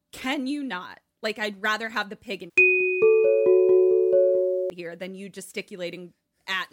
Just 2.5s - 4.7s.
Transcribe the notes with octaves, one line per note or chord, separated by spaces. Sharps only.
F#4 D#7
F#4
A4
C#5
F#4
F#4
A4
C#5
F#4